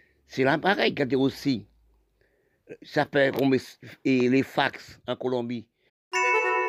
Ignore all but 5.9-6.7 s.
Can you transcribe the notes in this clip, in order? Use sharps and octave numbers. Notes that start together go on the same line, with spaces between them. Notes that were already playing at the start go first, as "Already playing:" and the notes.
F#4 B5 A6 C#7 E7
B4
A4
F#4